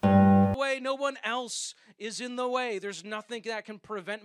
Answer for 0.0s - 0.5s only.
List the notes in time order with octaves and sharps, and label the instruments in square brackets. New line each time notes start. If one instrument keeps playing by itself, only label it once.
[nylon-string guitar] G2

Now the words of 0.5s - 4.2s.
way. No one else is in the way. There's nothing that can prevent